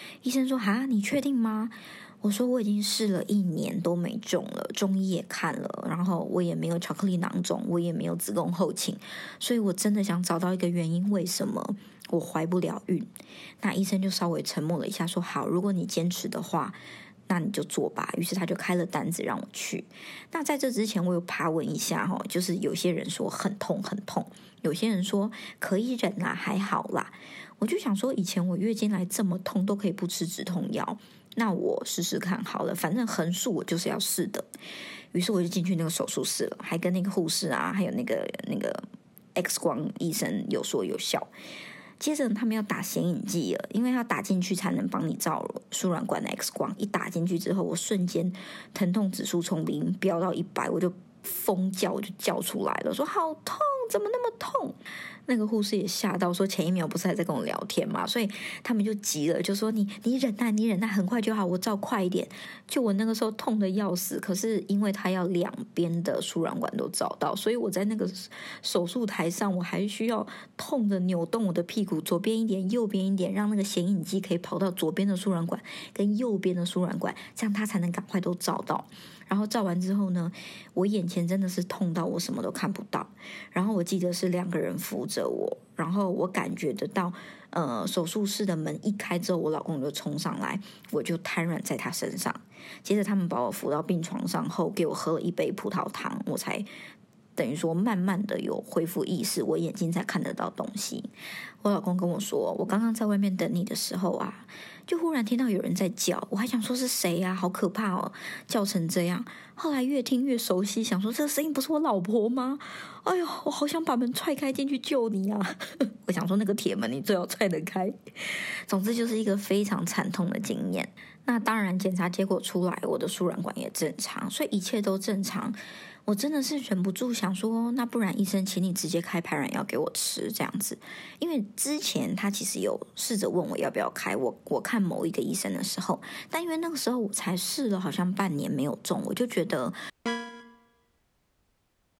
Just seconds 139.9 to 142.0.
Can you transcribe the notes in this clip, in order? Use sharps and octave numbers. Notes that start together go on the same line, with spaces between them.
A#3 B5 G#6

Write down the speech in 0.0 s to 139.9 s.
医生说：“哈，你确定吗？”我说：“我已经试了一年都没中了，中医也看了，然后我也没有巧克力囊肿，我也没有子宫后倾，所以我真的想找到一个原因，为什么我怀不了孕？”那医生就稍微沉默了一下，说：“好，如果你坚持的话。”那你就做吧。于是他就开了单子让我去。那在这之前，我有爬问一下哈，就是有些人说很痛很痛，有些人说可以忍啦，还好啦。我就想说，以前我月经来这么痛都可以不吃止痛药，那我试试看好了。反正横竖我就是要试的。于是我就进去那个手术室了，还跟那个护士啊，还有那个那个 X 光医生有说有笑。接着他们要打显影剂了，因为要打进去才能帮你照输卵管的 X 光。一打进去之后，我瞬间疼痛指数从零飙到一百，我就疯叫，我就叫出来了，说好痛，怎么那么痛？那个护士也吓到，说前一秒不是还在跟我聊天嘛，所以他们就急了，就说你你忍耐，你忍耐，很快就好，我照快一点。就我那个时候痛的要死，可是因为他要两边的输卵管都找到，所以我在那个手术台上，我还需要痛的扭动我的屁股，左边一点，右边一点，让那个显影剂可以跑到左边的输卵管跟右边的输卵管，这样他才能赶快都找到。然后照完之后呢，我眼前真的是痛到我什么都看不到。然后我记得是两个人扶着我，然后我感觉得到，呃，手术室的门一开之后，我老公就冲上来，我就瘫软在他身上。接着他们把我扶到病床上后，给我喝了一杯葡萄糖，我才。等于说，慢慢的有恢复意识，我眼睛才看得到东西。我老公跟我说，我刚刚在外面等你的时候啊，就忽然听到有人在叫，我还想说是谁呀，好可怕哦，叫成这样。后来越听越熟悉，想说这个声音不是我老婆吗？哎呦，我好想把门踹开进去救你啊！我想说那个铁门你最好踹得开。总之就是一个非常惨痛的经验。那当然，检查结果出来，我的输卵管也正常，所以一切都正常。我真的是忍不住想说，那不然医生，请你直接开排卵药给我吃这样子。因为之前他其实有试着问我要不要开，我我看某一个医生的时候，但因为那个时候我才试了好像半年没有中，我就觉得